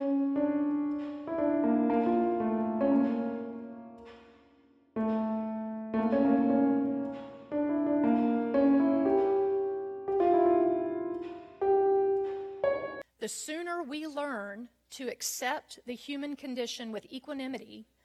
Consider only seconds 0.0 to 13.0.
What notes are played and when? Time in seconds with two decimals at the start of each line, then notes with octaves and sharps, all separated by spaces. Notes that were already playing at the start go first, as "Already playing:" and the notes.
Already playing: C#4
0.36 D4
1.27 E4
1.38 D4
1.64 A#3
1.90 A#3
2.06 F4
2.40 A3
2.81 C#4
2.92 A#3
4.96 A3
5.94 A3
5.99 A#3
6.12 C#4
6.25 A#3
6.50 C#4
7.52 D4
7.69 E4
7.86 D4
8.04 A#3
8.54 C#4
8.80 E4
9.05 G4
10.08 G4
10.20 F4
10.34 E4
10.46 F4
11.61 G4
12.64 C#5